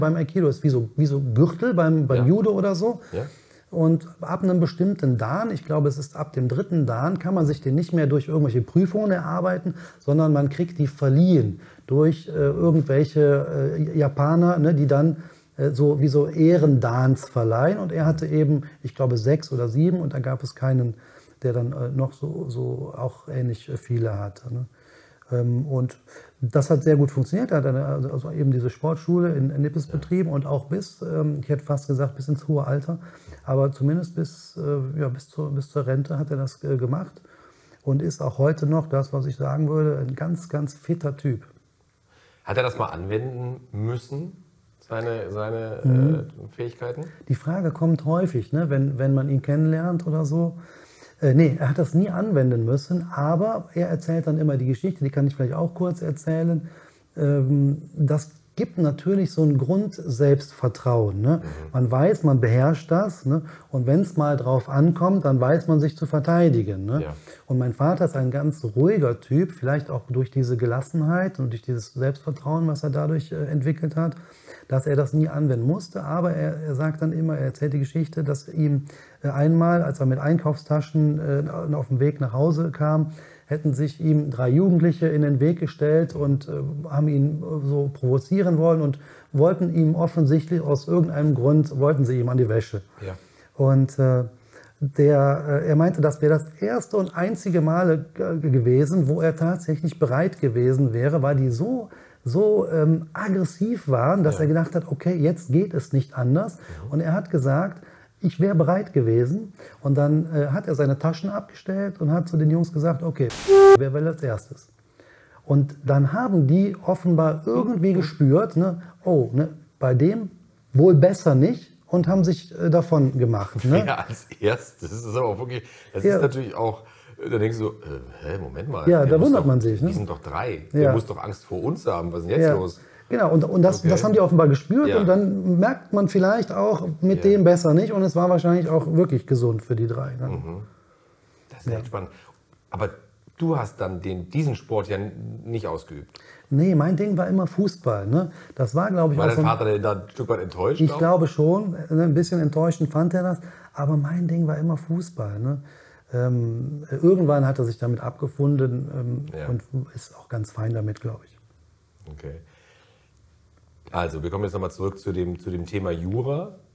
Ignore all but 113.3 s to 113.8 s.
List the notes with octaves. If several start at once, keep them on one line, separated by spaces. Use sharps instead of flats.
G4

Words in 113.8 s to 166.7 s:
wer will als erstes? Und dann haben die offenbar irgendwie gespürt, ne, oh, ne, bei dem wohl besser nicht und haben sich äh, davon gemacht. Ne? Ja, als erstes. Das ist aber auch wirklich, das Ja. ist natürlich auch, da denkst du, äh, hä, Moment mal. Ja, da wundert doch, man sich, ne? Die sind doch drei. Ja. Der muss doch Angst vor uns haben. Was ist denn jetzt Ja, los? Genau, und, und das, Okay. das haben die offenbar gespürt Ja. und dann merkt man vielleicht auch mit Ja. dem besser nicht und es war wahrscheinlich auch wirklich gesund für die drei. Ne? Mhm. Das ist ja. echt spannend. Aber du hast dann den, diesen Sport ja nicht ausgeübt. Nee, mein Ding war immer Fußball. Ne? Das war, glaube ich, war auch. War dein Vater da ein Stück weit enttäuscht? Ich glaube schon. Ne, ein bisschen enttäuschend fand er das. Aber mein Ding war immer Fußball. Ne? Ähm, irgendwann hat er sich damit abgefunden ähm, ja. und ist auch ganz fein damit, glaube ich. Okay. Also, wir kommen jetzt nochmal zurück zu dem, zu dem Thema Jura.